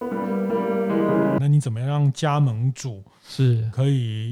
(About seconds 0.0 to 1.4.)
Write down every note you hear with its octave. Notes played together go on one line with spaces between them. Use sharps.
B3
G3 A#3
G3 A#3
E3 G#3
C#3 E3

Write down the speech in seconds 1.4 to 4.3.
那你怎么样让加盟主是可以？